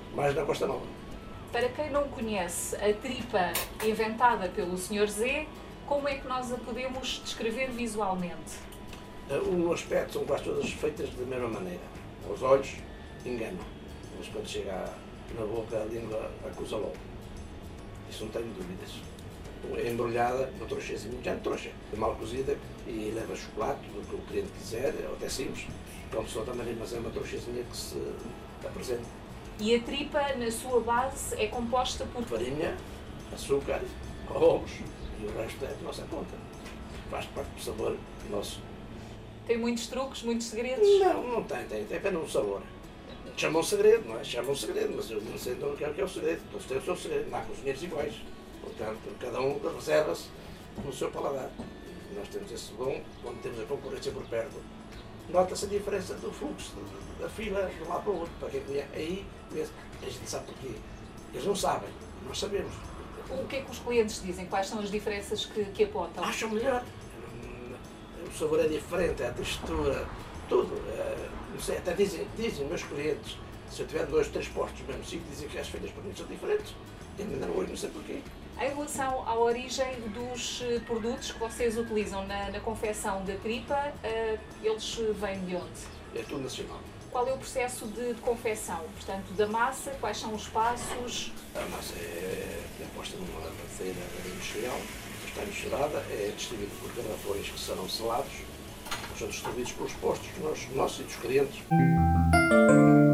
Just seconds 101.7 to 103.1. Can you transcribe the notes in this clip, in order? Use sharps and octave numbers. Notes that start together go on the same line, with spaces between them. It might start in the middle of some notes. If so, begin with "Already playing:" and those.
Already playing: E3 G5
C3
E2
E2
E4 F5
A3 D5
D3 C5
D3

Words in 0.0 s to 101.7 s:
mais na Costa Nova. Para quem não conhece a tripa inventada pelo Sr. Z, como é que nós a podemos descrever visualmente? Um aspecto são quase todas feitas da mesma maneira. Os olhos enganam, mas quando chega à- na boca a língua acusa logo. Isso não tenho dúvidas. É embrulhada no trouxazinho, já é trouxa. É mal cozida e leva chocolate, do que o cliente quiser, ou até simples. Como só também, mas é uma trouxazinha que se apresenta. E a tripa, na sua base, é composta por Farinha, açúcar, ovos e o resto é de nossa conta. Faz parte do sabor nosso. tem muitos truques, muitos segredos. Não, não tem, tem, tem apenas um sabor. Chamam segredo, não é? Chamam segredo, mas eu não sei então o que é, o que é o segredo. Todos têm o seu segredo, não há cozinheiros iguais. Portanto, cada um reserva-se no seu paladar. Nós temos esse bom quando temos a concorrência por perto. Nota-se a diferença do fluxo, da fila de um lado para o outro. Para quem conhece, aí a gente sabe porquê. Eles não sabem, nós sabemos. O que é que os clientes dizem? Quais são as diferenças que, que apontam? acham melhor. Hum, O sabor é diferente, a textura, tudo. eh, Não sei, até dizem, dizem meus clientes, se eu tiver dois, três postos mesmo sítio, dizem que as feitas para mim são diferentes. E ainda hoje, não sei porquê. Em relação à origem dos eh, produtos que vocês utilizam na, na confecção da tripa, eh, eles vêm de onde? É tudo nacional. Qual é o processo de, de confecção? Portanto, da massa, quais são os passos? A massa é, é posta numa batedeira industrial, está misturada, é distribuída por garrafões que serão selados, são distribuídos pelos postos nós, nossos e dos clientes.